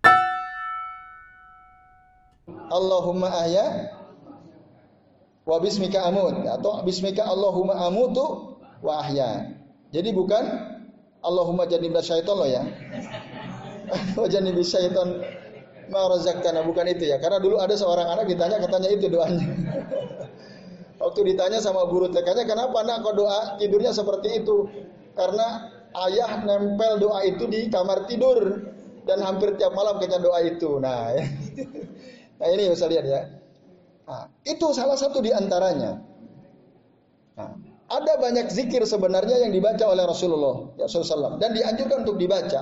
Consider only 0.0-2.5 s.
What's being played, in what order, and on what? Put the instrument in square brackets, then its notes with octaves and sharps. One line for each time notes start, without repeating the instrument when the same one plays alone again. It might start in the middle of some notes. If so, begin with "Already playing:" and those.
[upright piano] F#5 E6 A6